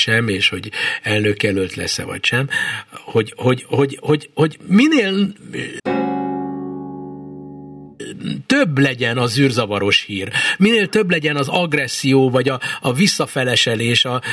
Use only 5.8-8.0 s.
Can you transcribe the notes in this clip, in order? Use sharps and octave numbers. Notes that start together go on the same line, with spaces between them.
D2 G3 C#4 F#4 C5 F#5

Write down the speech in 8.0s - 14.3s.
több legyen a zűrzavaros hír, minél több legyen az agresszió, vagy a, a visszafeleselés, a,